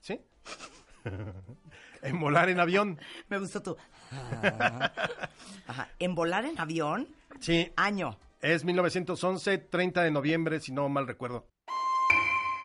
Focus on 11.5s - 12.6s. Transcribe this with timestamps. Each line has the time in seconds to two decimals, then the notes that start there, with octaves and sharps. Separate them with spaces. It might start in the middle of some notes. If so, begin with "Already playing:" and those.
11.68 C6
12.10 D7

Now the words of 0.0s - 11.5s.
¿Sí? en volar en avión. Me gustó tú. Ajá. En volar en avión. Sí. Año. Es 1911, 30 de noviembre, si no mal recuerdo.